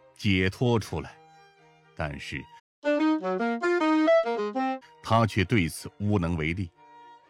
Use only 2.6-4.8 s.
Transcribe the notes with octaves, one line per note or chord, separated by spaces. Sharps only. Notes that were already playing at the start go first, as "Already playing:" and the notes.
D4
D#4
F#3
A#3
F4
D#4
E5
A#3
G#3
C4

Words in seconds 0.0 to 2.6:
解脱出来，但是